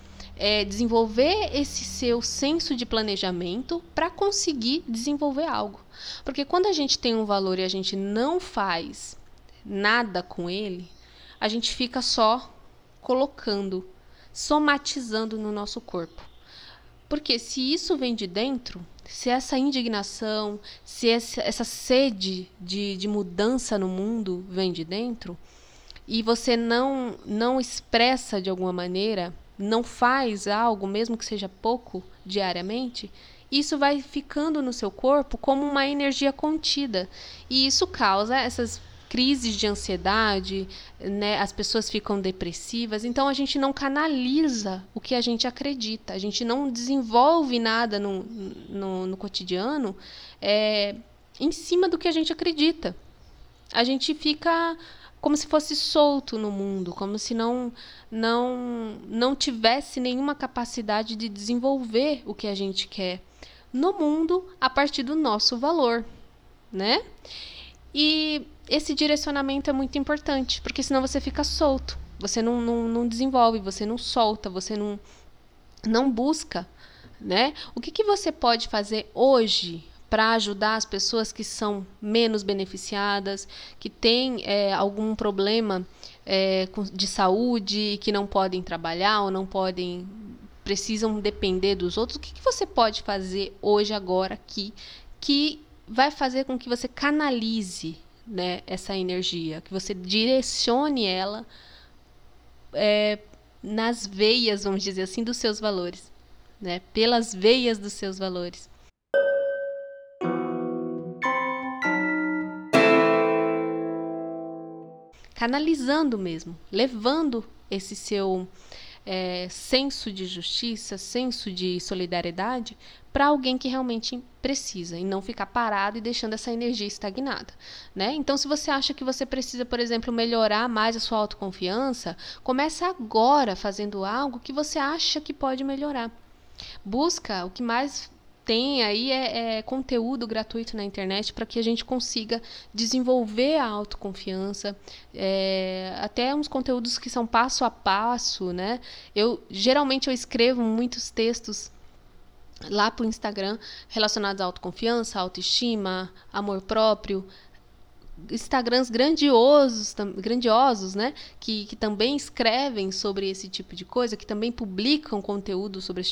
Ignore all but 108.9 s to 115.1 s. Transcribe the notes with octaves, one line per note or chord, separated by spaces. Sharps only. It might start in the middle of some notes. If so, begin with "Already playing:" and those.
C#5
E3 F3 B3 E4 F#4
C4 B5 C6 A6 C#7
F#3 D#4 A5 F6 B6
E3 A3 C4 E4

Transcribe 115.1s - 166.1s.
canalizando mesmo, levando esse seu é, senso de justiça, senso de solidariedade para alguém que realmente precisa e não ficar parado e deixando essa energia estagnada, né? Então, se você acha que você precisa, por exemplo, melhorar mais a sua autoconfiança, começa agora fazendo algo que você acha que pode melhorar. Busca o que mais tem aí é, é, conteúdo gratuito na internet para que a gente consiga desenvolver a autoconfiança, é, até uns conteúdos que são passo a passo, né? Eu geralmente eu escrevo muitos textos lá para o Instagram relacionados à autoconfiança, autoestima, amor próprio, Instagrams grandiosos, grandiosos, né? Que, que também escrevem sobre esse tipo de coisa, que também publicam conteúdo sobre esse